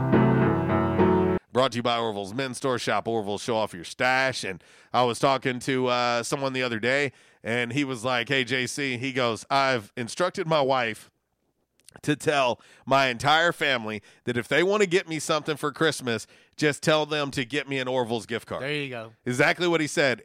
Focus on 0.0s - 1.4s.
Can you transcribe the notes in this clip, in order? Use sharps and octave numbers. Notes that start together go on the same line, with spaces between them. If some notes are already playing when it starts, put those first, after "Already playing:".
Already playing: C2 C3 E3
C2 C3 E3 F#3 A3
F#2 E3
F#2 E3
F#2 E3 F#3 A3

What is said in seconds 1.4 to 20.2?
brought to you by Orville's Men's Store. Shop Orville, show off your stash. And I was talking to uh, someone the other day, and he was like, Hey, JC, he goes, I've instructed my wife to tell my entire family that if they want to get me something for Christmas, just tell them to get me an Orville's gift card. There you go. Exactly what he said.